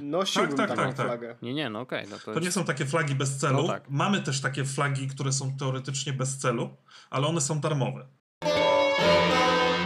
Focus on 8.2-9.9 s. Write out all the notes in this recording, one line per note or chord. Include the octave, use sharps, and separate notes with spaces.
E2 D4
G2 C#5
E3 F3 G3 A4 A#4
B3 C4 D#4